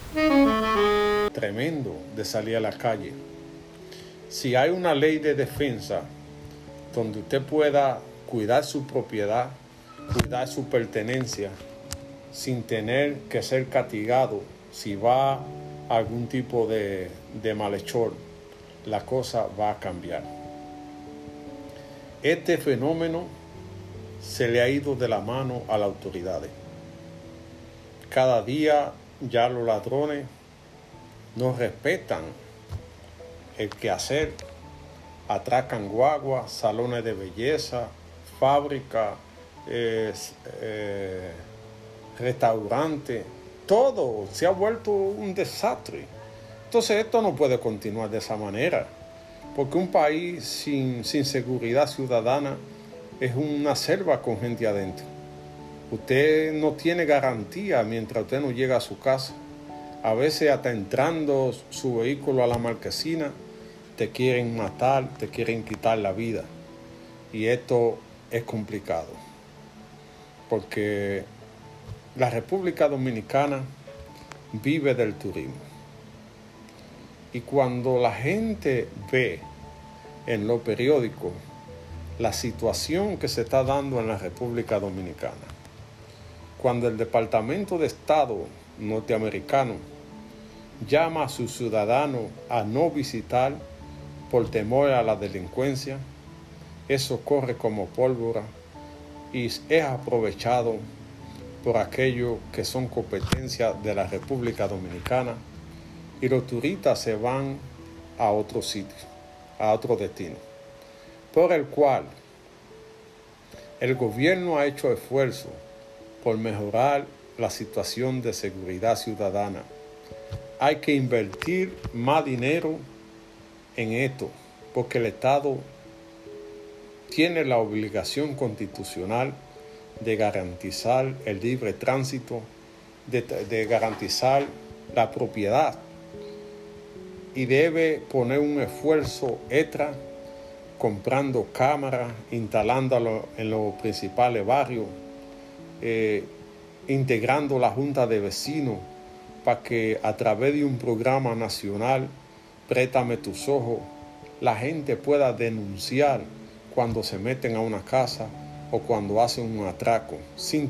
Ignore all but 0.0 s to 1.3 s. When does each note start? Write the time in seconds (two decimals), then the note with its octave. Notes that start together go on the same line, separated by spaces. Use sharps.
0.15 D#4
0.30 C#4
0.45 A3
0.61 A3
0.76 G#3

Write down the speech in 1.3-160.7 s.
tremendo de salir a la calle. Si hay una ley de defensa donde usted pueda cuidar su propiedad, cuidar su pertenencia, sin tener que ser castigado si va a algún tipo de, de malhechor, la cosa va a cambiar. Este fenómeno se le ha ido de la mano a las autoridades. Cada día ya los ladrones no respetan el quehacer, atracan guaguas, salones de belleza, fábricas, eh, restaurantes, todo se ha vuelto un desastre. Entonces esto no puede continuar de esa manera, porque un país sin, sin seguridad ciudadana es una selva con gente adentro. Usted no tiene garantía mientras usted no llega a su casa. A veces hasta entrando su vehículo a la marquesina, te quieren matar, te quieren quitar la vida. Y esto es complicado. Porque la República Dominicana vive del turismo. Y cuando la gente ve en los periódicos la situación que se está dando en la República Dominicana, cuando el Departamento de Estado norteamericano llama a sus ciudadanos a no visitar por temor a la delincuencia, eso corre como pólvora y es aprovechado por aquellos que son competencia de la República Dominicana y los turistas se van a otro sitio, a otro destino, por el cual el gobierno ha hecho esfuerzo por mejorar la situación de seguridad ciudadana. Hay que invertir más dinero en esto, porque el Estado tiene la obligación constitucional de garantizar el libre tránsito, de, garantizar la propiedad y debe poner un esfuerzo extra comprando cámaras, instalándolo en los principales barrios, eh, integrando la junta de vecinos para que a través de un programa nacional, Préstame tus ojos, la gente pueda denunciar cuando se meten a una casa o cuando hacen un atraco, sin